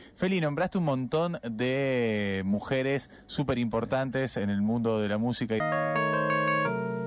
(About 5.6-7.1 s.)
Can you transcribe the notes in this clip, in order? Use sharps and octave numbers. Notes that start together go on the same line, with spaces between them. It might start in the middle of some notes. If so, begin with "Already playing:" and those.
Already playing: D#3 A#3 D#4 D#5 F5
C#5
D#3 A3 D#4 C#5
C5
C#5
C#5
C3 F#3 A3 A#4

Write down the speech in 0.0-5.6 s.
Feli, nombraste un montón de mujeres súper importantes en el mundo de la música y